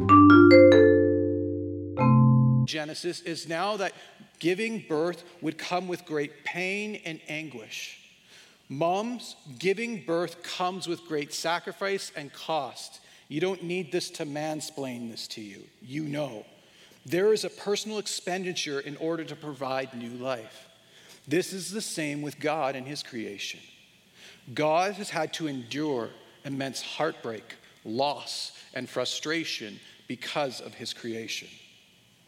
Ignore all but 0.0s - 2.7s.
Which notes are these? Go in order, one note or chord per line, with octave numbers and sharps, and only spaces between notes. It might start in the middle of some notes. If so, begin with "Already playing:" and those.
Already playing: G2 G3 C4
D4
F4
C5
A4
C3 A3 C4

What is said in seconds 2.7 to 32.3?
Genesis is now that giving birth would come with great pain and anguish. Moms, giving birth comes with great sacrifice and cost. You don't need this to mansplain this to you. You know. There is a personal expenditure in order to provide new life. This is the same with God and His creation. God has had to endure immense heartbreak, loss, and frustration because of his creation.